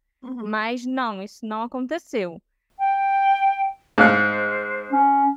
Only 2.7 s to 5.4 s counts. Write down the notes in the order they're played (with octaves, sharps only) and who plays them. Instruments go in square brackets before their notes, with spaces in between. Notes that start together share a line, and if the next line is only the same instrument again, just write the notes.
[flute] G5
[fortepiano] G#2 F5 F#6 [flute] C5
[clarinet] C#4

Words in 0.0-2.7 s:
Uhum. Mas não, isso não aconteceu.